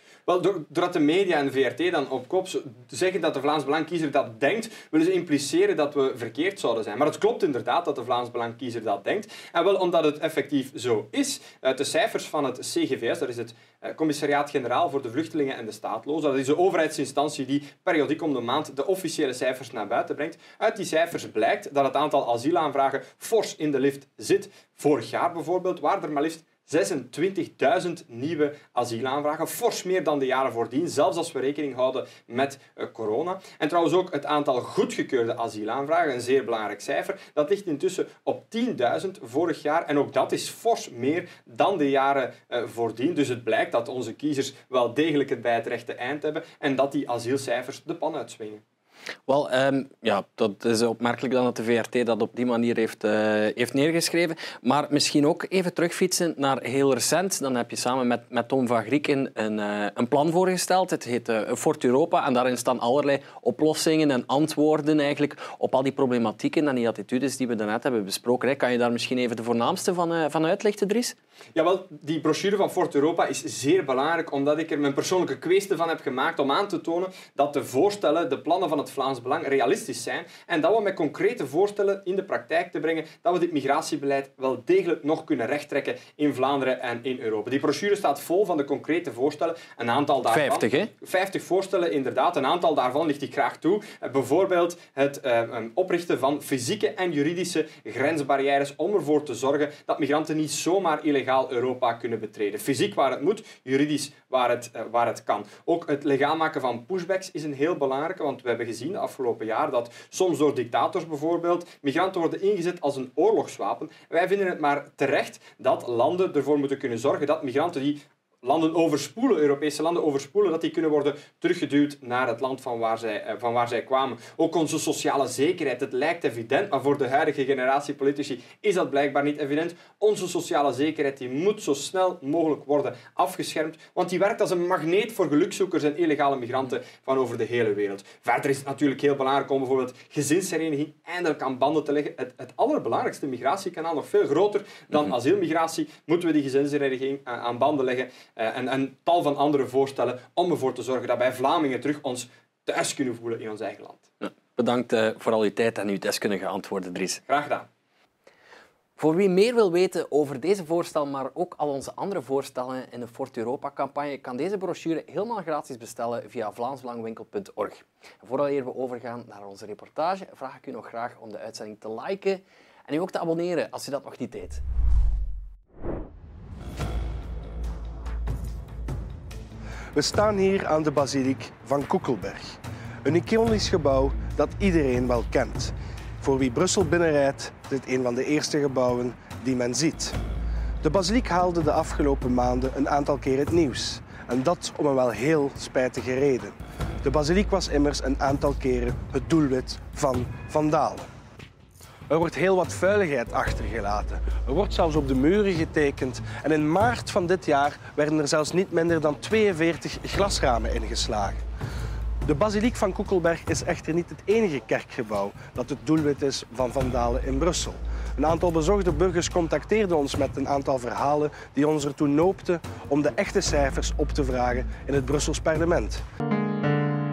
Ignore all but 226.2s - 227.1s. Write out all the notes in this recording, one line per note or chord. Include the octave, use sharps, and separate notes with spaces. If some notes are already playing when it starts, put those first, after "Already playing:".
Already playing: D3 A#3
G#3
D3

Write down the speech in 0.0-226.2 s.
Wel, doordat de media en VRT dan op kop zeggen dat de Vlaams Belangkiezer dat denkt, willen ze impliceren dat we verkeerd zouden zijn. Maar het klopt inderdaad dat de Vlaams Belangkiezer dat denkt. En wel omdat het effectief zo is. Uit de cijfers van het CGVS, dat is het eh, Commissariaat-Generaal voor de Vluchtelingen en de Staatlozen, dat is de overheidsinstantie die periodiek om de maand de officiële cijfers naar buiten brengt. Uit die cijfers blijkt dat het aantal asielaanvragen fors in de lift zit. Vorig jaar bijvoorbeeld waren er maar liefst 26.000 nieuwe asielaanvragen, fors meer dan de jaren voordien, zelfs als we rekening houden met uh, corona. En trouwens ook het aantal goedgekeurde asielaanvragen, een zeer belangrijk cijfer, dat ligt intussen op 10.000 vorig jaar en ook dat is fors meer dan de jaren uh, voordien. Dus het blijkt dat onze kiezers wel degelijk het bij het rechte eind hebben en dat die asielcijfers de pan uitswingen. Wel, um, ja, dat is opmerkelijk dan dat de VRT dat op die manier heeft, uh, heeft neergeschreven. Maar misschien ook even terugfietsen naar heel recent. Dan heb je samen met, met Tom van Grieken een, uh, een plan voorgesteld. Het heet uh, Fort Europa. En daarin staan allerlei oplossingen en antwoorden eigenlijk op al die problematieken en die attitudes die we daarnet hebben besproken. Kan je daar misschien even de voornaamste van, van uitlichten, Dries? Jawel, die brochure van Fort Europa is zeer belangrijk omdat ik er mijn persoonlijke kwestie van heb gemaakt om aan te tonen dat de voorstellen, de plannen van het Vlaams Belang realistisch zijn en dat we met concrete voorstellen in de praktijk te brengen dat we dit migratiebeleid wel degelijk nog kunnen rechttrekken in Vlaanderen en in Europa. Die brochure staat vol van de concrete voorstellen. Een aantal daarvan... 50, hè? 50 voorstellen, inderdaad. Een aantal daarvan ligt ik graag toe. Eh, bijvoorbeeld het uh, oprichten van fysieke en juridische grensbarrières om ervoor te zorgen dat migranten niet zomaar illegaal Europa kunnen betreden. Fysiek waar het moet, juridisch waar het, uh, waar het kan. Ook het legaal maken van pushbacks is een heel belangrijke, want we hebben gezien gezien afgelopen jaar dat soms door dictators bijvoorbeeld migranten worden ingezet als een oorlogswapen. Wij vinden het maar terecht dat landen ervoor moeten kunnen zorgen dat migranten die landen overspoelen, Europese landen overspoelen, dat die kunnen worden teruggeduwd naar het land van waar, zij, eh, van waar zij kwamen. Ook onze sociale zekerheid, het lijkt evident, maar voor de huidige generatie politici is dat blijkbaar niet evident. Onze sociale zekerheid die moet zo snel mogelijk worden afgeschermd, want die werkt als een magneet voor gelukzoekers en illegale migranten van over de hele wereld. Verder is het natuurlijk heel belangrijk om bijvoorbeeld gezinshereniging eindelijk aan banden te leggen. Het, het allerbelangrijkste migratiekanaal, nog veel groter dan mhm. asielmigratie, moeten we die gezinshereniging eh, aan banden leggen. Uh, en, en tal van andere voorstellen om ervoor te zorgen dat wij Vlamingen terug ons thuis kunnen voelen in ons eigen land. Ja, bedankt uh, voor al uw tijd en uw deskundige antwoorden, Dries. Graag gedaan. Voor wie meer wil weten over deze voorstel, maar ook al onze andere voorstellen in de Fort Europa-campagne, kan deze brochure helemaal gratis bestellen via vlaamsbelangwinkel.org. Voordat we overgaan naar onze reportage, vraag ik u nog graag om de uitzending te liken en u ook te abonneren als u dat nog niet deed. We staan hier aan de basiliek van Koekelberg. Een iconisch gebouw dat iedereen wel kent. Voor wie Brussel binnenrijdt, is dit een van de eerste gebouwen die men ziet. De basiliek haalde de afgelopen maanden een aantal keer het nieuws. En dat om een wel heel spijtige reden. De basiliek was immers een aantal keren het doelwit van vandalen. Er wordt heel wat vuiligheid achtergelaten. Er wordt zelfs op de muren getekend. En in maart van dit jaar werden er zelfs niet minder dan 42 glasramen ingeslagen. De basiliek van Koekelberg is echter niet het enige kerkgebouw dat het doelwit is van vandalen in Brussel. Een aantal bezorgde burgers contacteerden ons met een aantal verhalen die ons ertoe noopten om de echte cijfers op te vragen in het Brussels parlement.